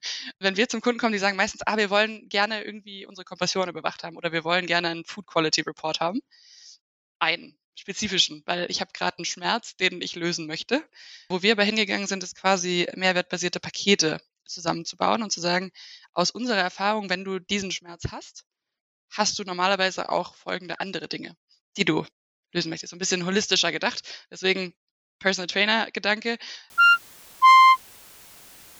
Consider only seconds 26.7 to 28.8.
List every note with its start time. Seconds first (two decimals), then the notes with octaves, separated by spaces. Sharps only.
26.78 F6
27.42 C6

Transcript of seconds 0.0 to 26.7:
wenn wir zum Kunden kommen, die sagen meistens, ah, wir wollen gerne irgendwie unsere Kompression überwacht haben oder wir wollen gerne einen Food Quality Report haben. Einen spezifischen, weil ich habe gerade einen Schmerz, den ich lösen möchte. Wo wir aber hingegangen sind, ist quasi mehrwertbasierte Pakete zusammenzubauen und zu sagen, aus unserer Erfahrung, wenn du diesen Schmerz hast, hast du normalerweise auch folgende andere Dinge, die du lösen möchtest. So ein bisschen holistischer gedacht. Deswegen Personal Trainer Gedanke.